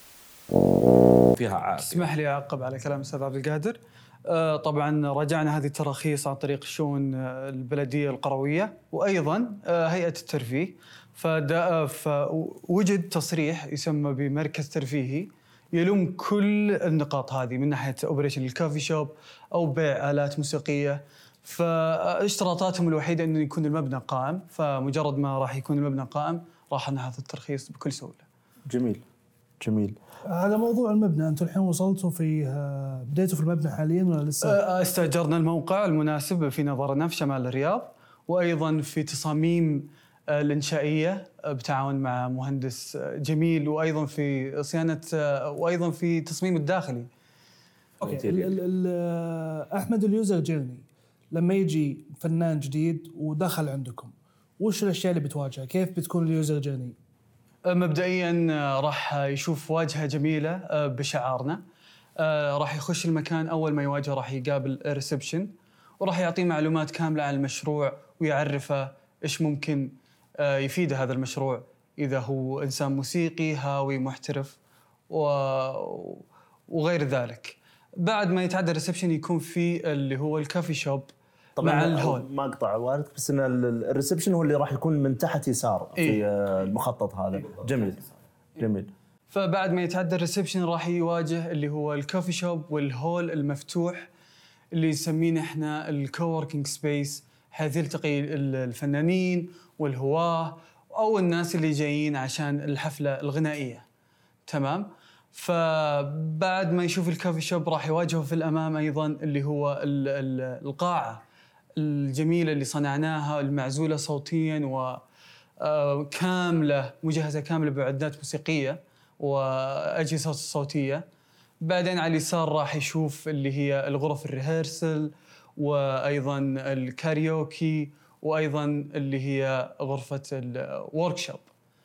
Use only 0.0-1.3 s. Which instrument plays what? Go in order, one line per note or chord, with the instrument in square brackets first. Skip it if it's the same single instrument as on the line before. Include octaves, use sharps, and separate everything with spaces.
[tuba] F#1
B1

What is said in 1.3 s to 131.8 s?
فيها عائق. تسمح لي أعقب على كلام الاستاذ عبد القادر. آه، طبعا راجعنا هذه التراخيص عن طريق الشؤون آه، البلدية القروية وأيضا آه، هيئة الترفيه. فوجد تصريح يسمى بمركز ترفيهي يلم كل النقاط هذه من ناحية اوبريشن الكافي شوب أو بيع آلات موسيقية. فاشتراطاتهم الوحيدة انه يكون المبنى قائم. فمجرد ما راح يكون المبنى قائم راح ناخذ الترخيص بكل سهولة. جميل. جميل على موضوع المبنى أنتم الحين وصلتوا في آه، بديتوا في المبنى حاليا ولا لسه؟ آه، استأجرنا الموقع المناسب في نظرنا في شمال الرياض وأيضا في تصاميم آه، الإنشائية آه، بتعاون مع مهندس آه، جميل وأيضا في صيانة آه، وأيضا في تصميم الداخلي okay ال- ال- ال- آه، أحمد ال user journey لما يجي فنان جديد ودخل عندكم وش الأشياء اللي بتواجهه؟ كيف بتكون ال user journey؟ مبدئيا آه، راح يشوف واجهة جميلة آه، بشعارنا. آه، راح يخش المكان أول ما يواجهه راح يقابل reception وراح يعطيه معلومات كاملة عن المشروع ويعرفه إيش ممكن يفيده هذا المشروع. إذا هو إنسان موسيقي هاوي محترف و... وغير ذلك. بعد ما يتعدى ال reception يكون في اللي هو ال coffee shop. مع ال hall. ما اقطع وردك بس إن ال- ال reception هو اللي راح يكون من تحت يسار في إيه. آه، المخطط هذا. جميل. جميل. فبعد ما يتعدى ال reception راح يواجه اللي هو ال coffee shop وال hall المفتوح اللي يسمينه إحنا ال coworking space. حيث يلتقي ال- الفنانين والهواه أو الناس اللي جايين عشان الحفلة الغنائية. تمام؟ فبعد ما يشوف الكوفي شوب راح يواجهه في الأمام أيضا اللي هو ال- ال- القاعة. الجميلة اللي صنعناها المعزولة صوتيا و آه، مجهزة كاملة باعداد موسيقية وأجهزة صوتية. بعدين على اليسار راح يشوف اللي هي الغرف الريهرسل وأيضا الكاريوكي وأيضا اللي هي غرفة ال workshop